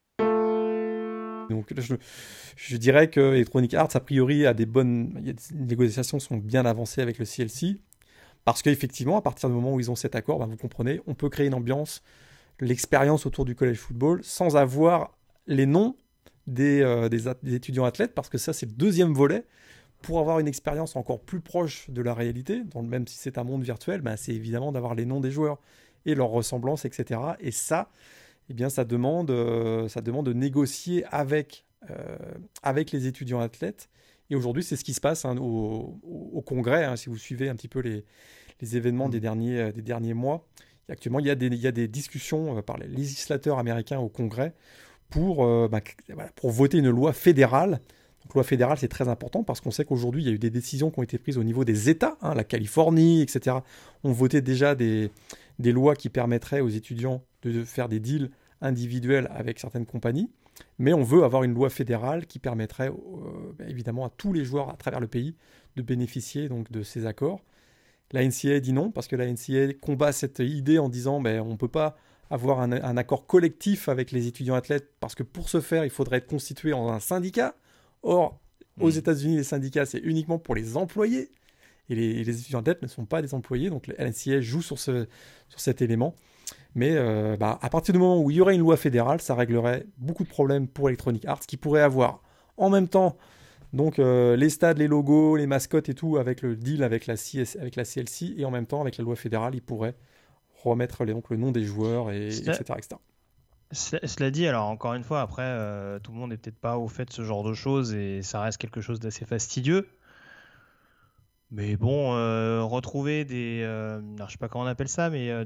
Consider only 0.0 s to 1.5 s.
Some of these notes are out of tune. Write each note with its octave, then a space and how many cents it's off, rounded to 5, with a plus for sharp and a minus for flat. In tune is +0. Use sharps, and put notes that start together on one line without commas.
A3 +0 F4 +0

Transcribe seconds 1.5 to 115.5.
Donc je, je, dirais que Electronic Arts, a priori, a des bonnes. les négociations sont bien avancées avec le CLC. Parce qu'effectivement, à partir du moment où ils ont cet accord, ben, vous comprenez, on peut créer une ambiance, l'expérience autour du college football, sans avoir les noms des, euh, des, étudiants athlètes, parce que ça, c'est le deuxième volet. Pour avoir une expérience encore plus proche de la réalité, même si c'est un monde virtuel, ben, c'est évidemment d'avoir les noms des joueurs et leurs ressemblances, etc. Et ça, eh bien, ça demande, euh, ça demande de négocier avec, euh, avec les étudiants athlètes. Et aujourd'hui, c'est ce qui se passe hein, au, Congrès, hein, si vous suivez un petit peu les, les événements des, mm. derniers, euh, des derniers mois. Actuellement, il y a des, il y a des discussions par les législateurs américains au Congrès pour, bah, pour voter une loi fédérale. Donc, loi fédérale, c'est très important parce qu'on sait qu'aujourd'hui, il y a eu des décisions qui ont été prises au niveau des États, hein, la Californie, etc. ont voté déjà des, des lois qui permettraient aux étudiants de faire des deals individuels avec certaines compagnies, mais on veut avoir une loi fédérale qui permettrait euh, bah, évidemment à tous les joueurs à travers le pays de bénéficier donc de ces accords. La NCA dit non parce que la NCA combat cette idée en disant ben, on ne peut pas avoir un, accord collectif avec les étudiants athlètes parce que pour ce faire il faudrait être constitué en un syndicat. Or aux hmm. États-Unis les syndicats c'est uniquement pour les employés et les, étudiants athlètes ne sont pas des employés donc la NCA joue sur, ce, sur cet élément. Mais euh, bah, à partir du moment où il y aurait une loi fédérale, ça réglerait beaucoup de problèmes pour Electronic Arts, qui pourrait avoir en même temps donc euh, les stades, les logos, les mascottes et tout avec le deal avec la, CS, avec la CLC, et en même temps avec la loi fédérale, il pourrait remettre donc, le nom des joueurs, et, etc., Cela dit, alors encore une fois, après, euh, tout le monde n'est peut-être pas au fait de ce genre de choses et ça reste quelque chose d'assez fastidieux. Mais bon, euh, retrouver des, euh, je sais pas comment on appelle ça, mais euh,